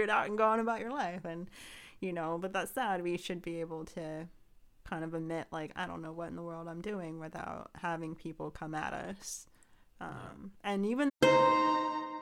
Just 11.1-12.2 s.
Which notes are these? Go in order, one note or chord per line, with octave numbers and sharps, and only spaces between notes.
D#4 C5 A#5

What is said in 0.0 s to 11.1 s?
it out and go on about your life and you know, but that's sad. We should be able to kind of admit like I don't know what in the world I'm doing without having people come at us. Um, and even